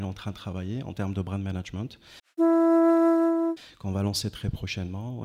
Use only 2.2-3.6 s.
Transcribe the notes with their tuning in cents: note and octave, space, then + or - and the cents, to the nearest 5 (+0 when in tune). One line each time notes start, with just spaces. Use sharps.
E4 +10